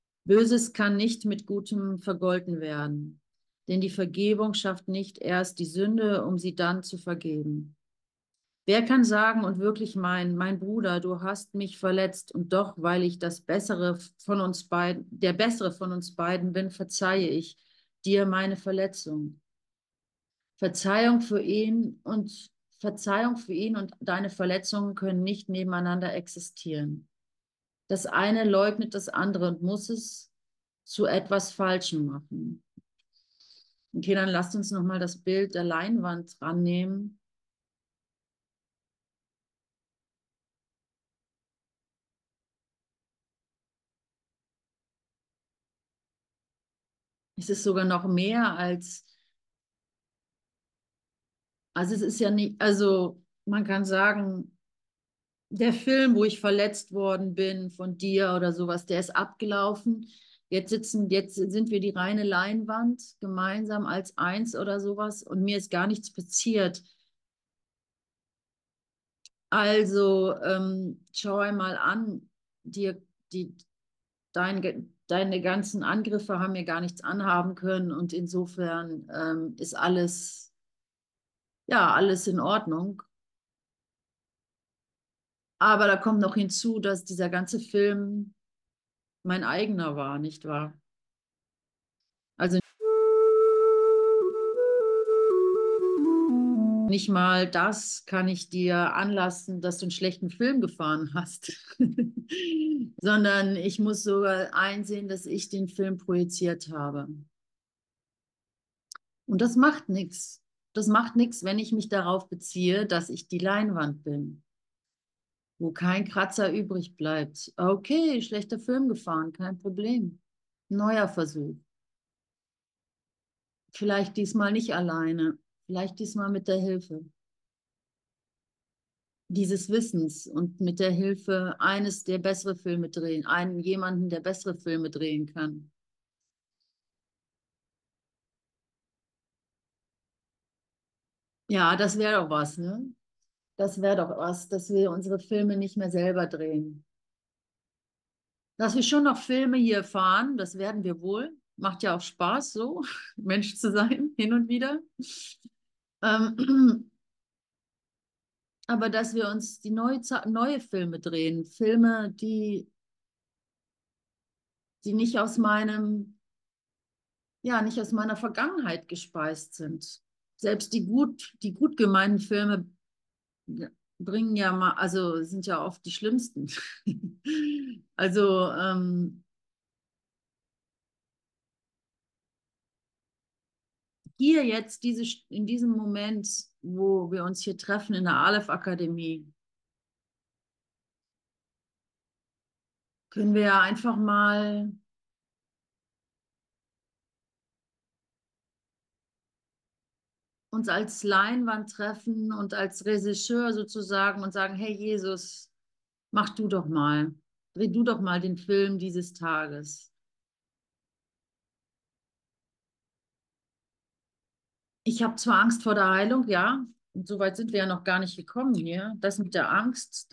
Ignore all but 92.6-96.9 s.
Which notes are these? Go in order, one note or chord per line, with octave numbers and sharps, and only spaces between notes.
A4
F#4
A4
B4
A4
A4
F#4
A4
F#4
D4
E4
B3
A3